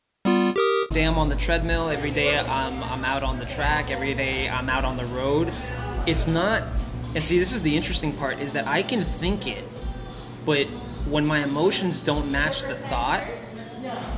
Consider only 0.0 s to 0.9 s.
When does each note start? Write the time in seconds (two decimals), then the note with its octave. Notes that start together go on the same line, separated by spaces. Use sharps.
0.25 G3 B3 F4
0.56 G4 A#4 D#6